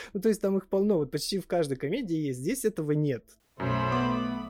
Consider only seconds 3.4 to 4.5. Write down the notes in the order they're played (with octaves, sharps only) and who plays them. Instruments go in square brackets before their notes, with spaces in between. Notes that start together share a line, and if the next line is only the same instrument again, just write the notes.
[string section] B1 A3 B5 [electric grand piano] F#2 [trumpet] C5
[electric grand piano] B3 D6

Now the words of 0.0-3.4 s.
Ну, то есть там их полно. Вот почти в каждой комедии есть. Здесь этого нет.